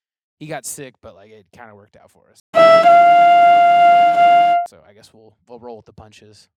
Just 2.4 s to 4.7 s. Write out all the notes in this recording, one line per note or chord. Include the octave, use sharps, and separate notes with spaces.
E5
F5
F5